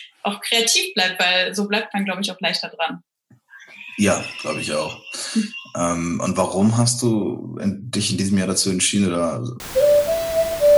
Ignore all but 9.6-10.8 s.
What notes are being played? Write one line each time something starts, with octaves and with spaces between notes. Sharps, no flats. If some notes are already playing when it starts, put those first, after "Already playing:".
C5
D5
E5
D5